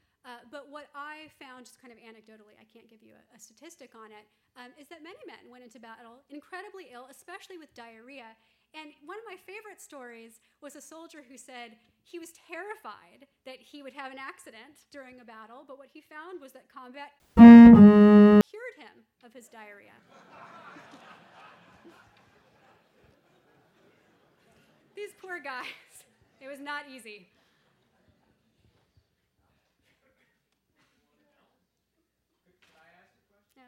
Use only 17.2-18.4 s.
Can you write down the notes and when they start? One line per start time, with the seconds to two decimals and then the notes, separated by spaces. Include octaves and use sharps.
17.39 A#3
17.78 G#3